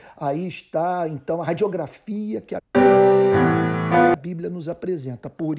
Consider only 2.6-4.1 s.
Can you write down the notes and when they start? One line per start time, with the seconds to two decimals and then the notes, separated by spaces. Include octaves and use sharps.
2.75 C3 G3 C4 G4 B4
3.32 A2 E3 B3
3.91 F3 B3 F4 B4